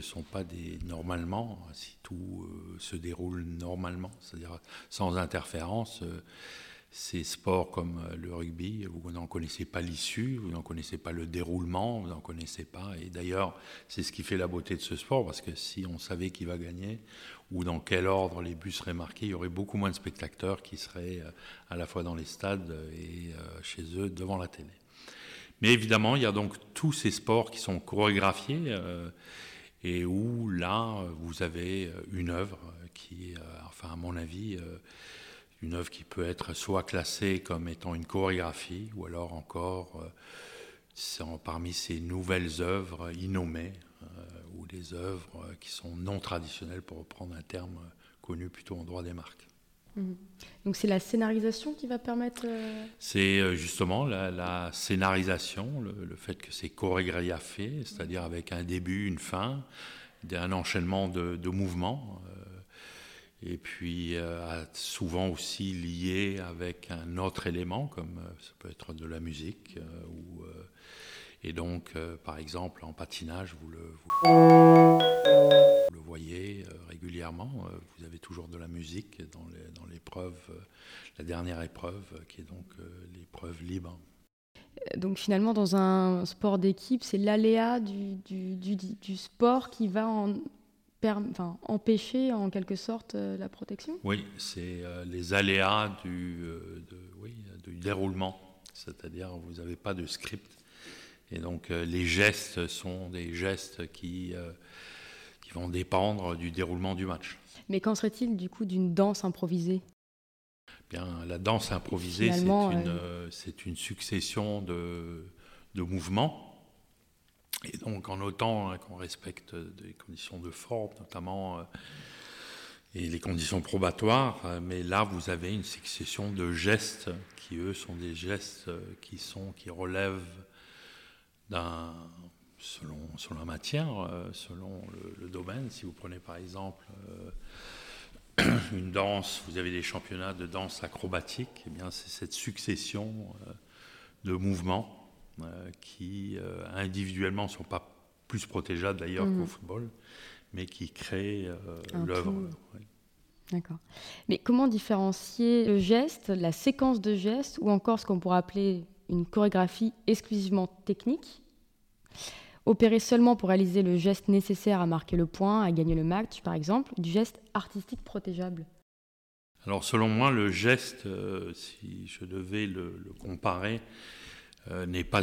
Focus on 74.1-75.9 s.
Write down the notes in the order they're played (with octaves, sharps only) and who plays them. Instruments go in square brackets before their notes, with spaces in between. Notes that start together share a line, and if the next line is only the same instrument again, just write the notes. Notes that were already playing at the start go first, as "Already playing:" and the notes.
Already playing: [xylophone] C#6
[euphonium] E3 [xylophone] F#5
[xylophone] F#5
F#5
B4
[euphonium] D3 [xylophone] C#5
[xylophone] C#5